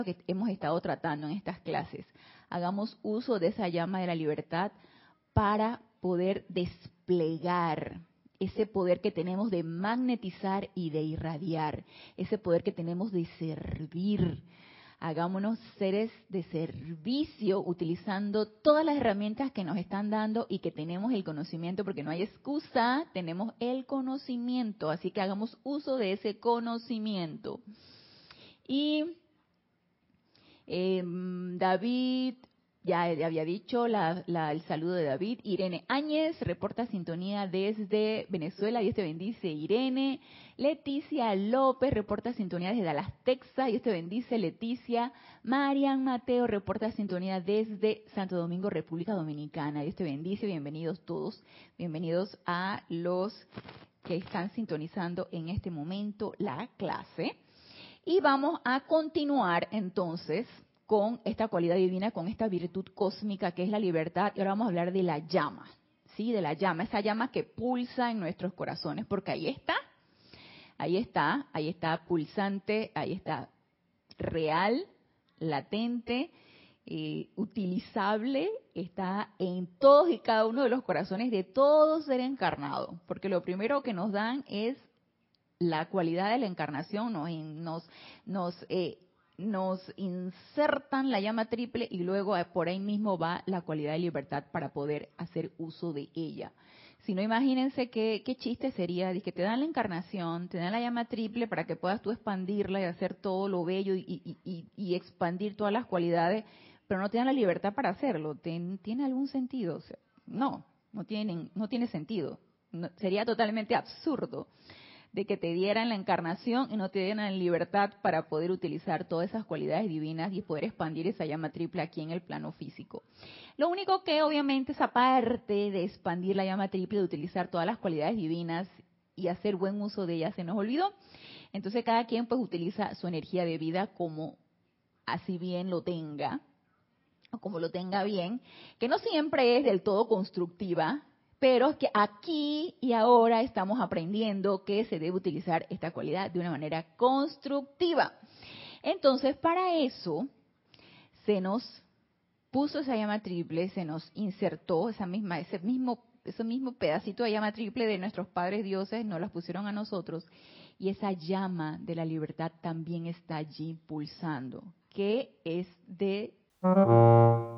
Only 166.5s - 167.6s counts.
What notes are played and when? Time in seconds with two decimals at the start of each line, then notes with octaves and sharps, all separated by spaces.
166.64 F#3
166.75 G3
166.86 A#2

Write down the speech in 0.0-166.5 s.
que hemos estado tratando en estas clases. Hagamos uso de esa llama de la libertad para poder desplegar ese poder que tenemos de magnetizar y de irradiar, ese poder que tenemos de servir, hagámonos seres de servicio utilizando todas las herramientas que nos están dando y que tenemos el conocimiento, porque no hay excusa, tenemos el conocimiento, así que hagamos uso de ese conocimiento. Y eh, David ya había dicho el saludo de David. Irene Áñez reporta sintonía desde Venezuela. Dios te bendice, Irene. Leticia López reporta sintonía desde Dallas, Texas. Dios te bendice, Leticia. Marian Mateo reporta sintonía desde Santo Domingo, República Dominicana. Dios te bendice. Bienvenidos todos. Bienvenidos a los que están sintonizando en este momento la clase. Y vamos a continuar entonces con esta cualidad divina, con esta virtud cósmica que es la libertad. Y ahora vamos a hablar de la llama, ¿sí? De la llama, esa llama que pulsa en nuestros corazones, porque ahí está, ahí está, ahí está pulsante, ahí está real, latente, eh, utilizable, está en todos y cada uno de los corazones de todo ser encarnado, porque lo primero que nos dan es la cualidad de la encarnación, nos, nos, nos, eh, nos insertan la llama triple y luego eh, por ahí mismo va la cualidad de libertad para poder hacer uso de ella. Si no, imagínense qué, qué chiste sería, que te dan la encarnación, te dan la llama triple para que puedas tú expandirla y hacer todo lo bello y, y expandir todas las cualidades pero no te dan la libertad para hacerlo. ¿Tiene algún sentido? no, no tiene, no tiene sentido. sería totalmente absurdo de que te dieran la encarnación y no te dieran libertad para poder utilizar todas esas cualidades divinas y poder expandir esa llama triple aquí en el plano físico. Lo único que obviamente esa parte de expandir la llama triple, de utilizar todas las cualidades divinas y hacer buen uso de ellas se nos olvidó. Entonces cada quien pues utiliza su energía de vida como así bien lo tenga o como lo tenga bien, que no siempre es del todo constructiva, pero que aquí y ahora estamos aprendiendo que se debe utilizar esta cualidad de una manera constructiva. Entonces, para eso se nos puso esa llama triple, se nos insertó esa misma, ese mismo, ese mismo pedacito de llama triple de nuestros padres dioses, nos las pusieron a nosotros, y esa llama de la libertad también está allí pulsando, que es de